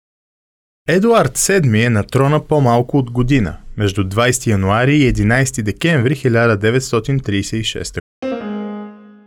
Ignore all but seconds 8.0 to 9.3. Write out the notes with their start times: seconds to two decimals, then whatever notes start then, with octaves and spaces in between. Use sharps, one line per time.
8.22 C4
8.31 A#3
8.40 G#3